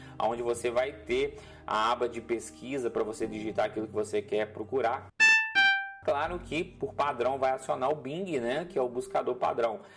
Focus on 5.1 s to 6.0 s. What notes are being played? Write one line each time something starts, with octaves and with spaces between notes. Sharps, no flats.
A5
G5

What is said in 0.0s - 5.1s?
aonde você vai ter a aba de pesquisa para você digitar aquilo que você quer procurar.